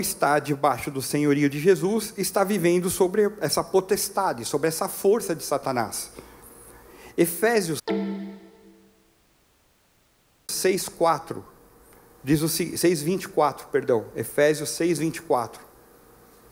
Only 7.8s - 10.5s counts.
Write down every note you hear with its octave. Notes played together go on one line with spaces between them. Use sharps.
G3 E4 A4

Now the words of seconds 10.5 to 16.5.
6:4 diz o 6:24, perdão, Efésios 6:24